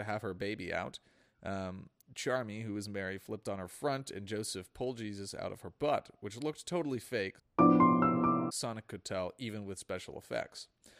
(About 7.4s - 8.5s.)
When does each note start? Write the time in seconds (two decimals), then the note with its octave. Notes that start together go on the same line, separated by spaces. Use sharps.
7.58 A2 F3 B3 D4 D6
7.80 C6
8.02 E6
8.24 D6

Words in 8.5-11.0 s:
Sonic could tell, even with special effects.